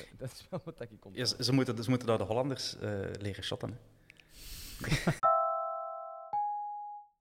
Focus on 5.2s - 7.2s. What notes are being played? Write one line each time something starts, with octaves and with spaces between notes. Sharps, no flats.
E5 F5 G5 C6 E6
G#5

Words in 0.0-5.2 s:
dat is wel wat ik. Ja, ze, ze, moeten, ze moeten daar de Hollanders leren shotten.